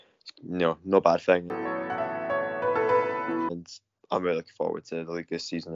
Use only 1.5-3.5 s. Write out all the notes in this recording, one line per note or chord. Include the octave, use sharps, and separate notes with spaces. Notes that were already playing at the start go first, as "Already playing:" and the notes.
Already playing: A1 A2 F#3 B3 A4
C#5
F#5
E5
C#5
B4
A4
B4
E3 B3